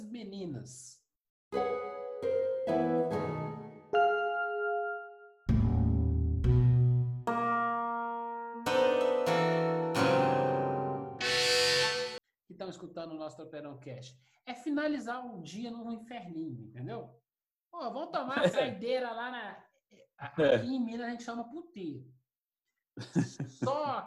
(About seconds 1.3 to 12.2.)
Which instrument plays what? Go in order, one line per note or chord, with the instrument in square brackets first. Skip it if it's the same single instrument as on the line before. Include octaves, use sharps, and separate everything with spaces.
[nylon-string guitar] G#4 B4 C#5 F#5
A#4 C5
E3 B3 E4 B4 C#5 E5
B2 D#3 E3 G#3 A3 G#4
[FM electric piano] G#4 F5 F6
[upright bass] D#1 A2
B2
[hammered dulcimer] A#3
[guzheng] B3 D4 D#4 A4 C5 D#5
E5
E3 A#3 F#4 A4
G2 A#2 C#3 F#3 G#3 C4
[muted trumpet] A3 [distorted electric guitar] F#4 A4 [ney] B4